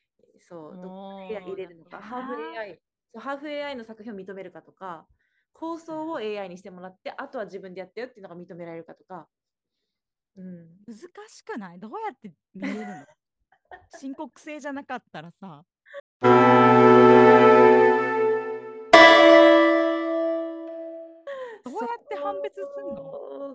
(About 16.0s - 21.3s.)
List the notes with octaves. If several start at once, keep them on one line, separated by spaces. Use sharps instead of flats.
B2 B3 C4 A4
E4 D5 E5